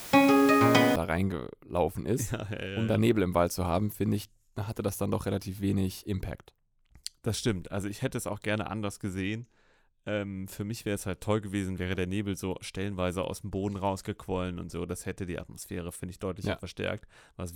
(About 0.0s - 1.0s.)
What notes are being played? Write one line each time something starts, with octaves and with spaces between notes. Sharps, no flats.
C#4
G#4
D#5
A#2
B3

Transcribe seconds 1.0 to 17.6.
da reingelaufen ist, Ja, äh, um da Nebel im Wald zu haben, finde ich, hatte das dann doch relativ wenig Impact. Das stimmt. Also ich hätte es auch gerne anders gesehen. Ähm, für mich wäre es halt toll gewesen, wäre der Nebel so stellenweise aus dem Boden rausgequollen und so. Das hätte die Atmosphäre, finde ich, deutlich Ja. verstärkt. Was